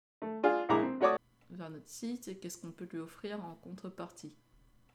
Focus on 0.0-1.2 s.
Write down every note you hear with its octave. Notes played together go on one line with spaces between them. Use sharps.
A3
D4 F4 G#4
A#1 G#3 E4 A#5 D6
C4
A3 F#4 C#5 D5 D6 D#6